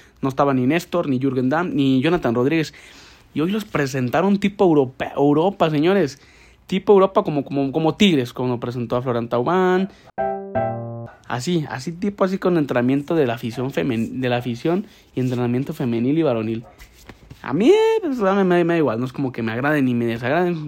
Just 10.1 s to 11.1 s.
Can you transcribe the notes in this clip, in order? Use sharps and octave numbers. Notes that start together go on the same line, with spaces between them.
G3 E5 G5
A#2 E5 G5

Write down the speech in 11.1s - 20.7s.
Así, así tipo así con entrenamiento de la afición femen, de la afición y entrenamiento femenil y varonil. A mí pues, me, da igual, no es como que me agraden ni me desagraden,